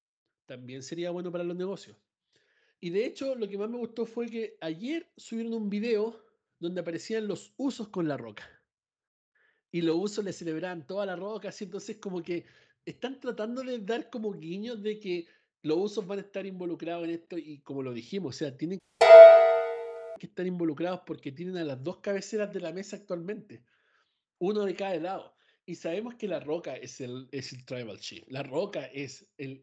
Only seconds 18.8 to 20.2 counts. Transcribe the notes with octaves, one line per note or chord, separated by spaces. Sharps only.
G#4 A#4 E5 F#5 A5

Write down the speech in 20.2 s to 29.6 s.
que estar involucrados porque tienen a las dos cabeceras de la mesa actualmente, uno de cada lado. Y sabemos que La Roca es el, es el Tribal Chief, La Roca es el,